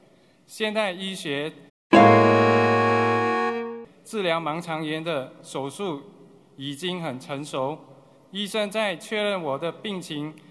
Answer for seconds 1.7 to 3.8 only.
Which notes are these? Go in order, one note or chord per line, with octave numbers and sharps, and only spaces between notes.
A2 G#3 A#3 E4 F#4 C#5 F5 G#5